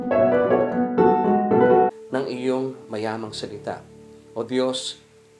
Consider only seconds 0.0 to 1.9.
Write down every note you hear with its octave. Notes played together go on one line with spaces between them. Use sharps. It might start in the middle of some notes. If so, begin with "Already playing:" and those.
Already playing: B3
C#5 E5
B2
B4 D5
B2
A4 C#5
B3
B3 F#4 A4
G#3 F#4
B2 A4
B4
F#4 A4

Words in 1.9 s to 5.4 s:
ng iyong mayamang salita. O Diyos,